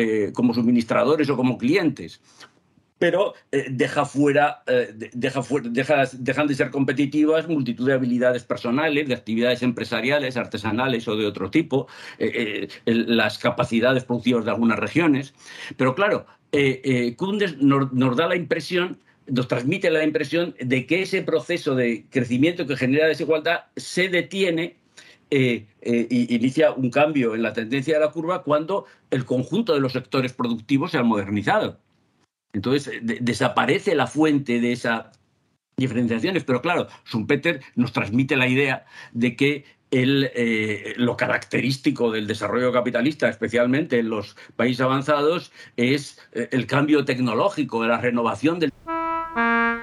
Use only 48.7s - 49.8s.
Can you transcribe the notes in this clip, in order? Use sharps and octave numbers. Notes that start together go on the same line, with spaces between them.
E4
A#3